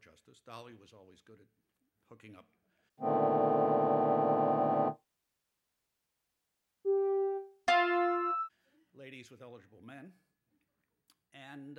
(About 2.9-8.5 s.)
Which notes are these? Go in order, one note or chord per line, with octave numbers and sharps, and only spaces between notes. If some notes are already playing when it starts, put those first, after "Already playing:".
A#2 D3 D#3 A3 B3 C4
G4
F4 E6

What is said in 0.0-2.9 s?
justice. Dolley was always good at hooking up